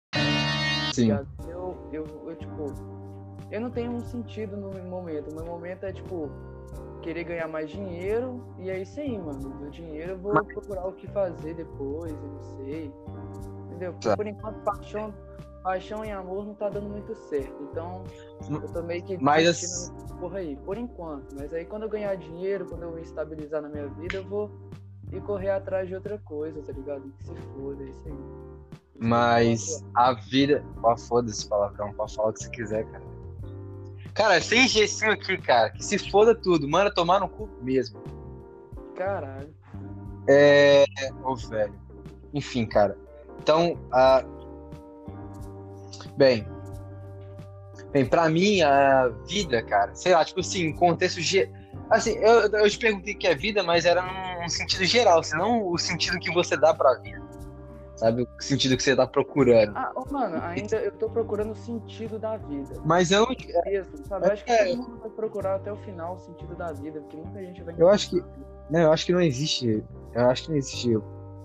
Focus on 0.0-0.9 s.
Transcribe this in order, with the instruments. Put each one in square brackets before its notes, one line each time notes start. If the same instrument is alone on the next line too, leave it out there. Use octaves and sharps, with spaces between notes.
[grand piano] D2 D3 A3 D4 [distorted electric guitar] D#4